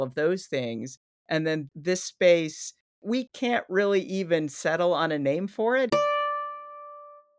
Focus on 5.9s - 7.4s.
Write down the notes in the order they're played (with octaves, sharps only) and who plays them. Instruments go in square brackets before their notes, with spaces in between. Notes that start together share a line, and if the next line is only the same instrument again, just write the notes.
[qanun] D5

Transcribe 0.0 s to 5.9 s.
of those things. And then this space, we can't really even settle on a name for it.